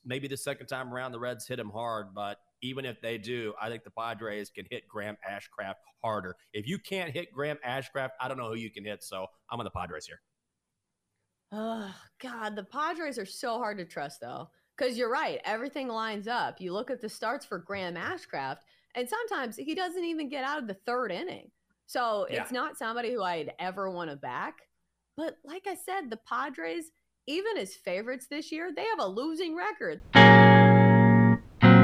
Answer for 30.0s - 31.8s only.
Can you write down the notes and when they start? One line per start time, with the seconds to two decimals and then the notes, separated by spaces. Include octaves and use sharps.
30.15 A#2 F#3 A#3 C#4 G#4
31.63 A#2 F#3 C4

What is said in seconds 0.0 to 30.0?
Maybe the second time around, the Reds hit him hard, but even if they do, I think the Padres can hit Graham Ashcraft harder. If you can't hit Graham Ashcraft, I don't know who you can hit. So I'm on the Padres here. Oh, God. The Padres are so hard to trust, though. Because you're right. Everything lines up. You look at the starts for Graham Ashcraft, and sometimes he doesn't even get out of the third inning. So yeah. it's not somebody who I'd ever want to back. But like I said, the Padres, even as favorites this year, they have a losing record.